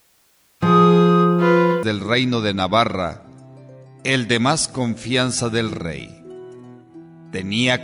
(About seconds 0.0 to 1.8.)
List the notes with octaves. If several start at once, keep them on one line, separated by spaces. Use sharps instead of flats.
F3 G#4 D#6
F4 B4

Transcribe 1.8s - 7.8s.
del reino de Navarra, el de más confianza del rey tenía